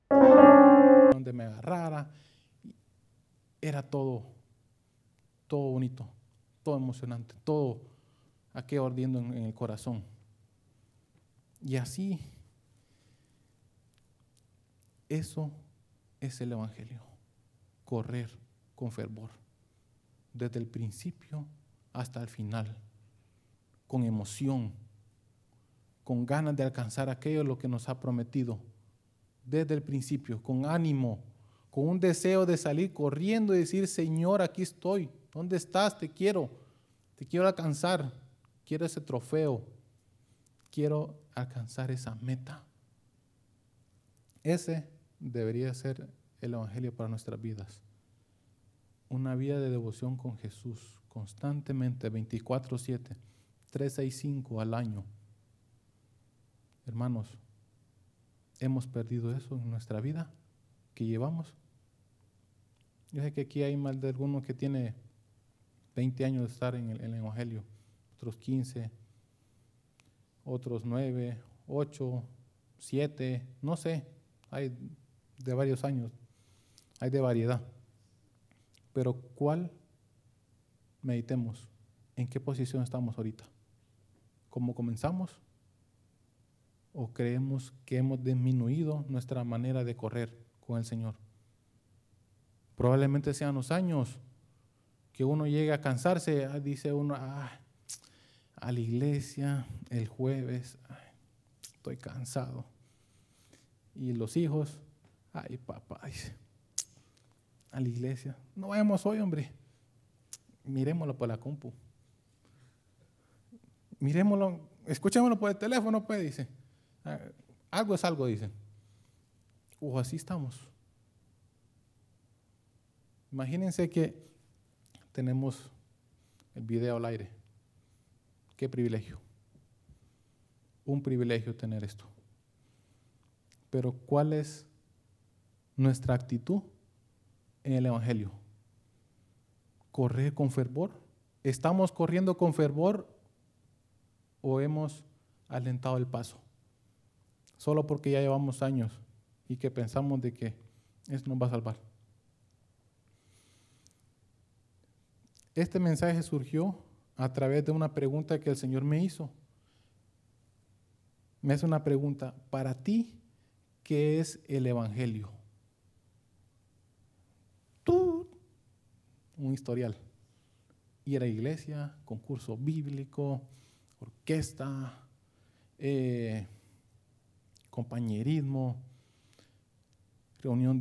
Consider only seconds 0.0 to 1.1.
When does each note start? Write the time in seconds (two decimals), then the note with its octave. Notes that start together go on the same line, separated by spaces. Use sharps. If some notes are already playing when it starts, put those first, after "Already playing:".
0.11 C#4
0.21 C4
0.31 D4
0.38 C#4
0.42 D4